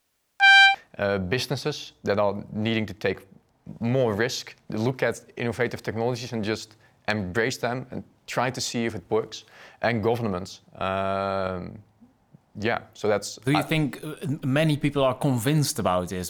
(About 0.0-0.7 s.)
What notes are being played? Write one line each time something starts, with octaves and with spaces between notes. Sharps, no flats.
G5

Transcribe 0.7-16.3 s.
uh, businesses that are needing to take more risk, look at innovative technologies and just embrace them and try to see if it works, and governments. Um, yeah, so that's. Do you I- think uh, many people are convinced about this?